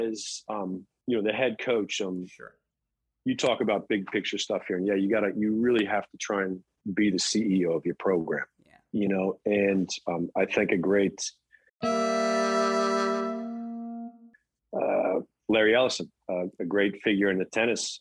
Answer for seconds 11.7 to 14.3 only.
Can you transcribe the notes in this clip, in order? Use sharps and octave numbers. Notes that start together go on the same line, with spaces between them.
G3 A#3 E5